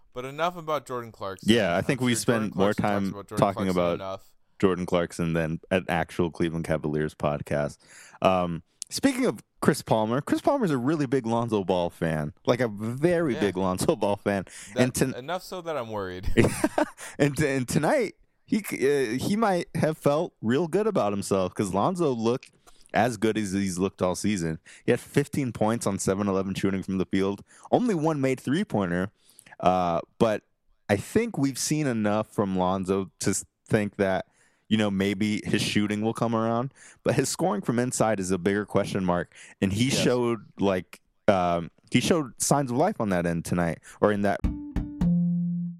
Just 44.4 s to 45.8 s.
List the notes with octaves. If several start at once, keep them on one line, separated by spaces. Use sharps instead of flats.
D4
D4
F3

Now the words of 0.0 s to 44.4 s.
But enough about Jordan Clarkson. Yeah, I I'm think we sure spend more time Jordan talking Clarkson about- enough. jordan clarkson than an actual cleveland cavaliers podcast um, speaking of chris palmer chris palmer's a really big lonzo ball fan like a very Yeah. big lonzo ball fan and to, enough so that I'm worried. and and tonight he uh, he might have felt real good about himself because Lonzo looked as good as he's looked all season. He had 15 points on 7-11 shooting from the field. Only one made three pointer, uh, but I think we've seen enough from Lonzo to think that you know maybe his shooting will come around, but his scoring from inside is a bigger question mark. And he Yes. showed like um, he showed signs of life on that end tonight, or in that